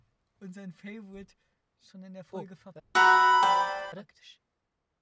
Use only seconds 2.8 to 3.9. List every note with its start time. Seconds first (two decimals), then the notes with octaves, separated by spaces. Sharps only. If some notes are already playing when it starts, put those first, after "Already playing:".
2.95 F#4 A#5 B5 E6 F#6
3.43 C5 D5 G5